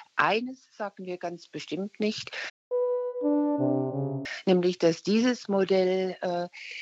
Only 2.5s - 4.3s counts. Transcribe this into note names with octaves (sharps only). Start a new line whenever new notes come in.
B4
D4
C3
C#3